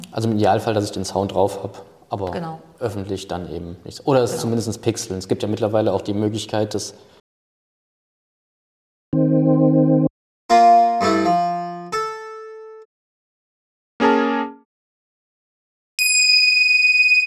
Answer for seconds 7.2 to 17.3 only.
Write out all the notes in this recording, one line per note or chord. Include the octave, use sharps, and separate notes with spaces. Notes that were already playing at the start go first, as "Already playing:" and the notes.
D#3 C4
A#3 F4 A#4
G2 G3 A3 E4
F3
A4
A#3 C#4 G#4 A#4 A5
D#7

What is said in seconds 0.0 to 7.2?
Also im Idealfall, dass ich den Sound drauf habe aber genau. öffentlich dann eben nicht. Oder es genau. zumindest pixeln. Es gibt ja mittlerweile auch die Möglichkeit, dass